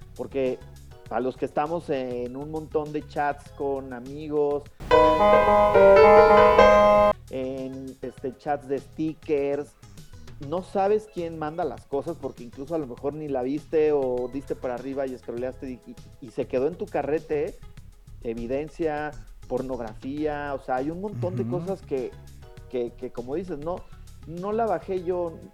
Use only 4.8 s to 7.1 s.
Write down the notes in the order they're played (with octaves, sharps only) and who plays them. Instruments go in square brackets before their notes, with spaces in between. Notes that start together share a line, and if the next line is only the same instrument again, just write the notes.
[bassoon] D#3 [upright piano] B4
[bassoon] G#3
[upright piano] C5
[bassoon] G#3
[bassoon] G3 [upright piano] A#4
[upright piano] A4
[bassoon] G#3
[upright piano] A#4
[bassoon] G#3
[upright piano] B4
[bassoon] G#3 [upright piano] C5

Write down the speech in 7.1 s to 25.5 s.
en este, chats de stickers, no sabes quién manda las cosas porque incluso a lo mejor ni la viste o diste para arriba y scrolleaste y, y- y se quedó en tu carrete evidencia, pornografía, o sea, hay un montón de cosas que, que, que, como dices, no, no la bajé yo,